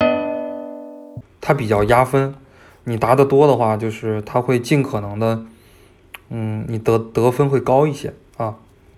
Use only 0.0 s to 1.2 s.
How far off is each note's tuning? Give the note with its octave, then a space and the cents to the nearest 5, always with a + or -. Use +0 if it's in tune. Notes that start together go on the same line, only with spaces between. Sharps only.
B3 +0 D4 +0 D#5 +25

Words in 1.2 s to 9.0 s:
它比较压分，你答的多的话，就是他会尽可能的，嗯，你得得分会高一些啊。